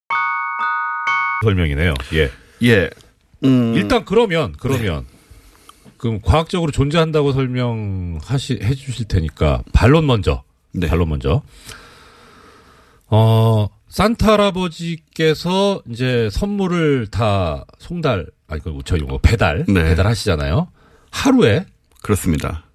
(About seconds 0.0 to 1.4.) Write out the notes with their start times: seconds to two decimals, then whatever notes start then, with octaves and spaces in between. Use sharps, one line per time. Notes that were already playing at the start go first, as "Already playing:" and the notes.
0.10 A#5 C#6 D#6 F#6 C#7
0.59 A#5 D#6 F#6
1.07 A#5 C#6 D#6 F#6 C#7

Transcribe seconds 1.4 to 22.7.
설명이네요. 예. 예. 음, 일단 그러면 그러면 그럼 과학적으로 존재한다고 설명하시 해 주실 테니까 반론 먼저. 네. 반론 먼저. 어 산타 할아버지께서 이제 선물을 다 송달 아니 그 저희 뭐 배달 네. 배달하시잖아요. 하루에 그렇습니다.